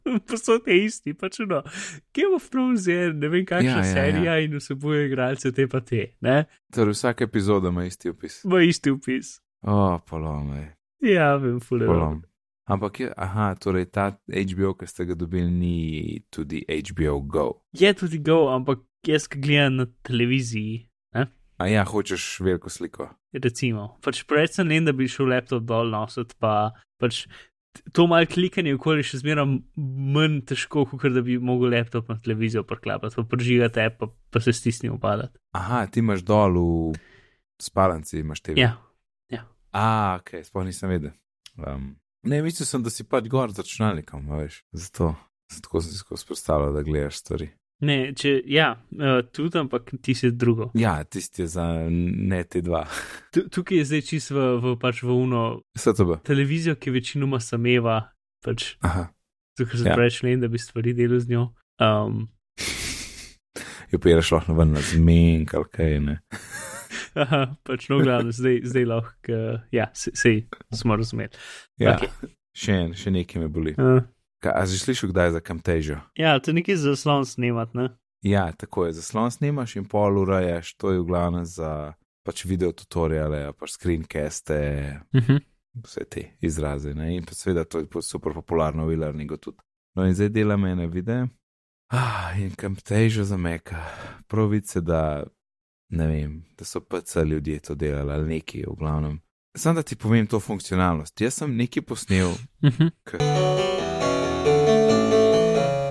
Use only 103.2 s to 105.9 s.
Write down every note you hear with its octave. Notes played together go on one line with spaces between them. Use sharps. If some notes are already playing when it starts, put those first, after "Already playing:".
Already playing: D3 B3
F#3
G3
E2
B2 C#4
E2
D3
A3
A1 D4
A3
E3
C#3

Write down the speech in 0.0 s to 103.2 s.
Posod je isti, pač no. Game of Thrones je ne vem kakšna Ja, ja, ja, ja. serija in vsebuje igralce te pa te, ne? Torej, vsaka epizoda ima isti opis. V isti opis. O, polome, Ja, vem, fulero. polom. Ampak je, aha, torej ta HBO, ki ste ga dobili, ni tudi HBO Go. Je tudi go, ampak jaz, ki gledam na televiziji, A ja, hočeš veliko sliko. recimo, pač predvsem ne, da bi šel laptop dol nositi, pa pač to malo klikanje okoli še zmeraj manj težko, kot da bi mogel laptop na televizijo priklapati, pa pržigati app, pa, pa se stisni upadati. Aha, ti imaš dol v spalnici, imaš te. Ja, A, ok, sploh nisem vedel. Um, ne, mislil sem, da si pač gor z računalnikom, veš. Zato, tako sem si skozi predstavljal, da gledaš stvari. Ne, če, ja, uh, tudi, ampak ti si drugo. Ja, tisti je za ne te dva. Tu- Tukaj je zdaj čisto v, v, pač v uno STB. televizijo, ki večinoma sameva, pač, Aha. ker se Ja. preveč len, da bi stvari delal z njo. Um, Jo piraš lahko ven na zmenk ali kaj ne. aha, pač no, glavno, zdaj, zdaj lahko, ja, se, sej smo razumeli. Ja, okay. še, en, še nekaj me boli. Uh, Ka, a si slišal, kdaj je za Camtasia? ja, to je nekaj za slon snemat, ne? Ja, tako je, zaslon snimaš in pol urajaš, to je v glavnem za pač video tutoriale, pa screencaste, Uh -huh. vse te izraze. Ne? In pa seveda to je super popularno v e-learningu tudi. No in zdaj delam ene videe. Ah, in težo za meka. Pravice, da ne vem, da so PC ljudje to delali ali neki, v glavnem. Sam da ti povem to funkcionalnost. Jaz sem nekaj posnel, Uh -huh.